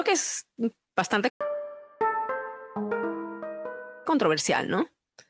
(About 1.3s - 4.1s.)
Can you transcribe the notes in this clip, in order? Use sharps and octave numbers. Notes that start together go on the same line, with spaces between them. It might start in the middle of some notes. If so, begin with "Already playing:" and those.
D5
A4
C5
G#3
A#4
E4
D#5
B4